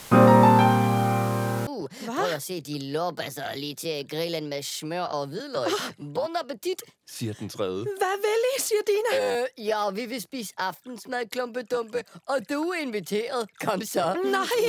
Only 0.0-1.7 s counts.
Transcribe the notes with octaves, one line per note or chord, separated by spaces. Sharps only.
A#2 G3 C4 D#6
A#5
A5
G5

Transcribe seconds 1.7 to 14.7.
Uh, prøv at se, de lopper sig lige til grillen med smør og hvidløg. Bon appetit. Siger den tredje. Hvad vil I, siger Dina. Øh, ja, vi vil spise aftensmad, klumpedumpe, og du er inviteret. Kom så. Nej,